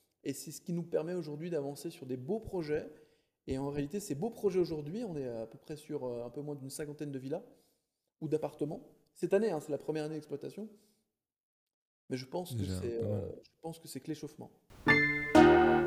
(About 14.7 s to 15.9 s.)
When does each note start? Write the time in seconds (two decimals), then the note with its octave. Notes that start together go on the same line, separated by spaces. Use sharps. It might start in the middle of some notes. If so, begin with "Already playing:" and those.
14.86 D3 A6 C7
15.35 D#2 D#4 F4 G4 F#5